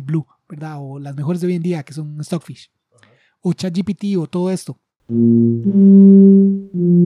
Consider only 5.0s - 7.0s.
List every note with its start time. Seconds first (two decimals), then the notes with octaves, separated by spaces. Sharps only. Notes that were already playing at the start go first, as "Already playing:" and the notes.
5.10 A#2
5.66 G3
6.74 F3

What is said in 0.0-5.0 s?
Blue, ¿verdad? O las mejores de hoy en día, que son Stockfish, o ChatGPT, o todo esto,